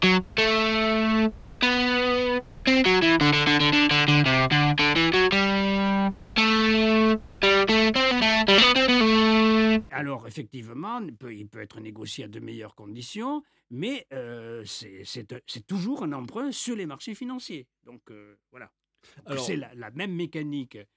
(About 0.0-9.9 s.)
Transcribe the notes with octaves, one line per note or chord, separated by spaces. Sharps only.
F#3
A3
B3
C4
F#3
E3
D3
D3
D3
D3
D3
D3
D3
C3
D3
D3
E3
F#3
G3
A3
G3
A3
C4
B3
A3
G3
A3
B3
C4
B3
A3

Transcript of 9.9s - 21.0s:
Alors, effectivement, il peut, il peut, être négocié à de meilleures conditions, mais euh, c'est toujours un emprunt sur les marchés financiers. Donc, euh, voilà. C'est la, la, même mécanique